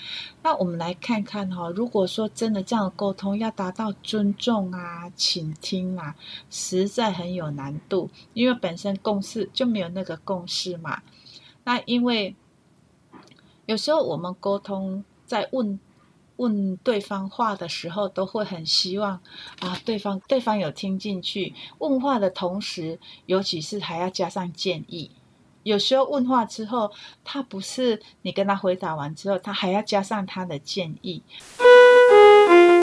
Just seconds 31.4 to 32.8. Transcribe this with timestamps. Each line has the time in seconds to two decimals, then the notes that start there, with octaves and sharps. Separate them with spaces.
31.62 B4
32.10 G#4
32.49 F4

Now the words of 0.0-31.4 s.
那我们来看看哈、哦，如果说真的这样的沟通要达到尊重啊、倾听啊，实在很有难度，因为本身共识就没有那个共识嘛。那因为有时候我们沟通在问。问对方话的时候，都会很希望啊，对方对方有听进去。问话的同时，尤其是还要加上建议。有时候问话之后，他不是你跟他回答完之后，他还要加上他的建议，